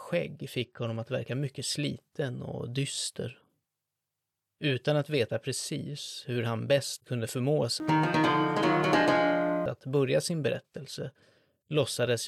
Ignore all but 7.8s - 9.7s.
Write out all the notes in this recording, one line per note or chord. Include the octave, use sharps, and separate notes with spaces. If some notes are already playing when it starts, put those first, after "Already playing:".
Already playing: D#4
D#3
F3
D#3
D3 F3
G#3
D#3 F#3 F4
F#3
F3 G#3 D4
F3 G#3
D4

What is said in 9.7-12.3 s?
att börja sin berättelse låtsades